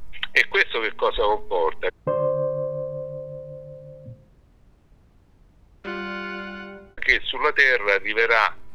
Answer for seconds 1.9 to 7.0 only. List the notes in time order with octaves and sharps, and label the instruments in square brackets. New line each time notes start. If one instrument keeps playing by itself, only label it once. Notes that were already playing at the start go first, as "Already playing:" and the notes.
[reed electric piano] D3 C5 D5
[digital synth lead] G3 [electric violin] F4 F#5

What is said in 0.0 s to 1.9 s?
E questo che cosa comporta?